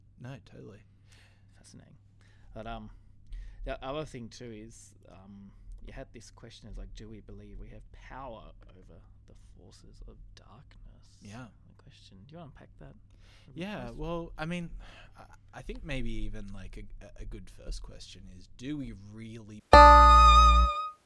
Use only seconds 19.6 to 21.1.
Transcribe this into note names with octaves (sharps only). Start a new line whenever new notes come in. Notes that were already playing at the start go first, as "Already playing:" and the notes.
A#1 D4 D#6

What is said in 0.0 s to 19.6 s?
No, totally. fascinating. But um, the other thing too is um, you had this question is like, do we believe we have power over the forces of darkness? Yeah. The question. Do you want to unpack that? Yeah, well, I mean, I- I think maybe even like a, a good first question is do we really